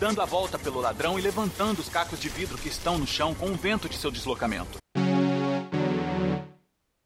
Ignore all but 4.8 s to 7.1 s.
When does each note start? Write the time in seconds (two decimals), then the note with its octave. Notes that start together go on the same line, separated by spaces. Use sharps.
4.95 C#3 F#3 C#4
5.72 E2 D3 F#3